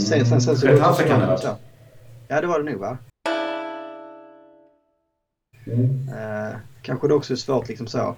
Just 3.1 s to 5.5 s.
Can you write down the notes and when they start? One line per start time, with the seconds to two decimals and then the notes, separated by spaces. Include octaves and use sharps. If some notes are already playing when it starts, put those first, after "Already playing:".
3.26 C#3 D4 E4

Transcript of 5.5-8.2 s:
Mm. Uh, kanske det också är svårt liksom så.